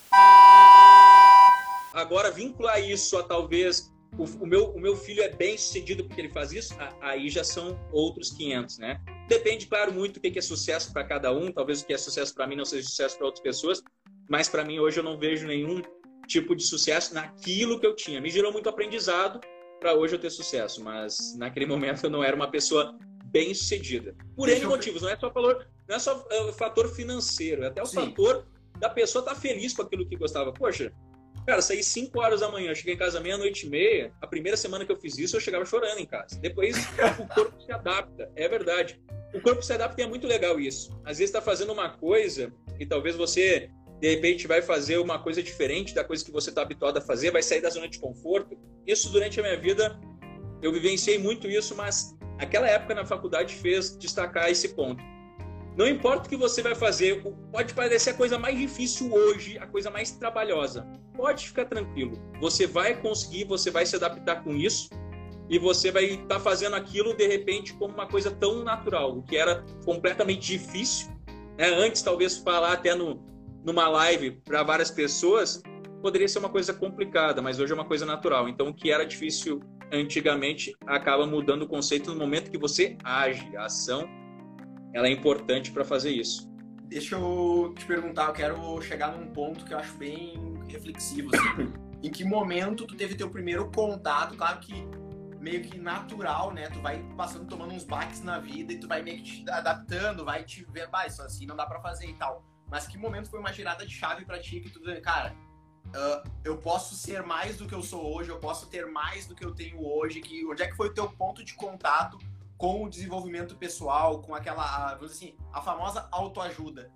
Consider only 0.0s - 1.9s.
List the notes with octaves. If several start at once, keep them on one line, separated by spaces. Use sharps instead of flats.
G5 B5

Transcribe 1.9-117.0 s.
Agora, vincular isso a talvez o, o, meu, o meu filho é bem sucedido porque ele faz isso, aí já são outros 500, né? Depende, claro, muito do que é sucesso para cada um. Talvez o que é sucesso para mim não seja sucesso para outras pessoas mas para mim hoje eu não vejo nenhum tipo de sucesso naquilo que eu tinha. Me gerou muito aprendizado para hoje eu ter sucesso, mas naquele momento eu não era uma pessoa bem sucedida. Por N motivos, não é só valor, não é só o fator financeiro, é até o Sim. fator da pessoa estar tá feliz com aquilo que gostava. Poxa, cara, saí 5 horas da manhã, cheguei em casa meia-noite e meia. A primeira semana que eu fiz isso, eu chegava chorando em casa. Depois o corpo se adapta, é verdade. O corpo se adapta e é muito legal isso. Às vezes está fazendo uma coisa e talvez você de repente vai fazer uma coisa diferente da coisa que você está habituado a fazer, vai sair da zona de conforto. Isso durante a minha vida eu vivenciei muito isso, mas aquela época na faculdade fez destacar esse ponto. Não importa o que você vai fazer, pode parecer a coisa mais difícil hoje, a coisa mais trabalhosa. Pode ficar tranquilo. Você vai conseguir, você vai se adaptar com isso e você vai estar tá fazendo aquilo de repente como uma coisa tão natural, o que era completamente difícil. Né? Antes, talvez falar até no, numa live para várias pessoas, poderia ser uma coisa complicada, mas hoje é uma coisa natural. Então, o que era difícil antigamente acaba mudando o conceito no momento que você age. A ação ela é importante para fazer isso. Deixa eu te perguntar, eu quero chegar num ponto que eu acho bem reflexivo. Assim. em que momento tu teve teu primeiro contato? Claro que meio que natural, né? Tu vai passando, tomando uns baques na vida e tu vai meio que te adaptando, vai te ver, ah, isso assim não dá para fazer e tal. Mas que momento foi uma girada de chave para ti que tu, cara, uh, eu posso ser mais do que eu sou hoje, eu posso ter mais do que eu tenho hoje, que onde é que foi o teu ponto de contato com o desenvolvimento pessoal, com aquela, vamos dizer assim, a famosa autoajuda?